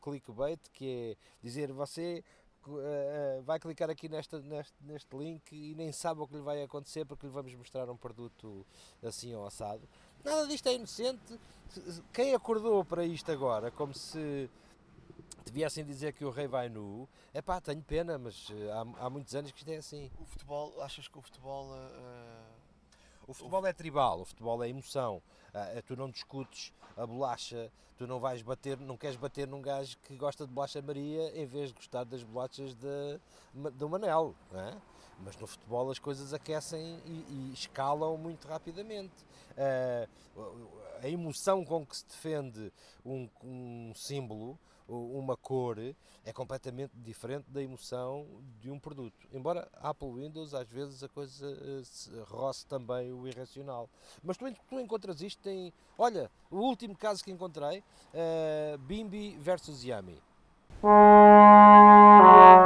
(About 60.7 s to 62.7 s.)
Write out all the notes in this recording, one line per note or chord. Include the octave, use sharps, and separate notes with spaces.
G#3
F#3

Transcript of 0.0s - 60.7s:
clickbait, que é dizer você Uh, vai clicar aqui nesta, neste, neste link e nem sabe o que lhe vai acontecer porque lhe vamos mostrar um produto assim ou assado. Nada disto é inocente. Quem acordou para isto agora, como se te viessem dizer que o rei vai nu, é pá, tenho pena, mas eh, há, há muitos anos que isto é assim. O futebol, achas que o futebol. Uh, o futebol é tribal, o futebol é emoção. Uh, tu não discutes a bolacha, tu não vais bater, não queres bater num gajo que gosta de bolacha Maria em vez de gostar das bolachas de, do Manel. É? Mas no futebol as coisas aquecem e, e escalam muito rapidamente. Uh, a emoção com que se defende um, um símbolo uma cor é completamente diferente da emoção de um produto. Embora Apple Windows às vezes a coisa uh, roce também o irracional. Mas tu, tu encontras isto em. Olha, o último caso que encontrei, uh, Bimbi versus Yami.